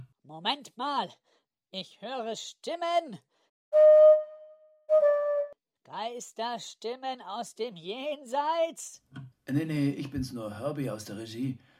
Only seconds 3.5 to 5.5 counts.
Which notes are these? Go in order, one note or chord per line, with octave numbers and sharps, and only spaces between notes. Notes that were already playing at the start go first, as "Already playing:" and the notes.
D#5
D#5
D5